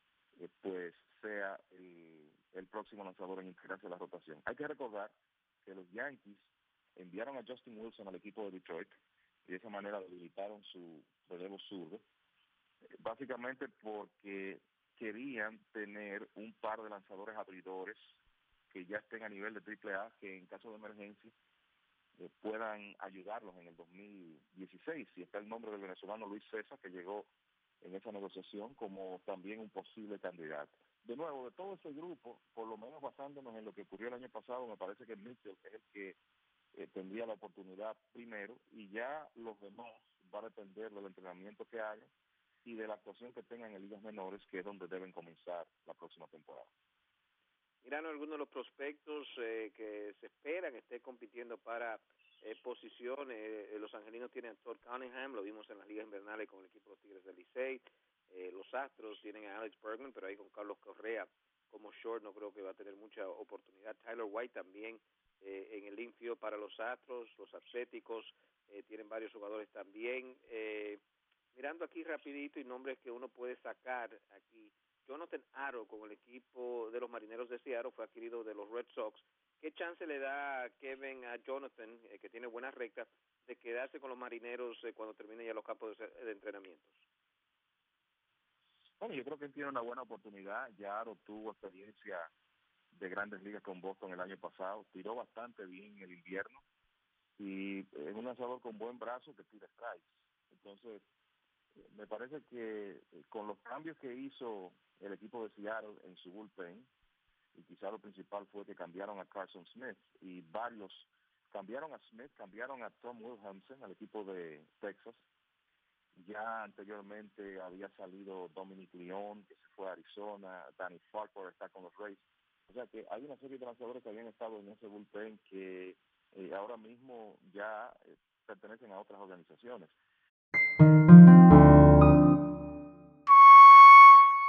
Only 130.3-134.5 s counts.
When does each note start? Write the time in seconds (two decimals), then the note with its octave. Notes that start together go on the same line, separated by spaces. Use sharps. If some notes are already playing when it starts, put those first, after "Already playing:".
130.54 C7
130.79 D#3
131.08 F3
131.27 C4
131.50 D2
132.01 D#6
133.30 C#6